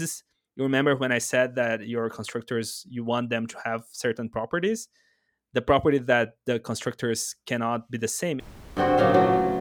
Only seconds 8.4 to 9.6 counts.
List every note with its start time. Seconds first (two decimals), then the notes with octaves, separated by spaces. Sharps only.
8.77 G2 D3 C4 F#4
8.98 A#2 C#3 F#3 F5
9.14 E3 F#3 A3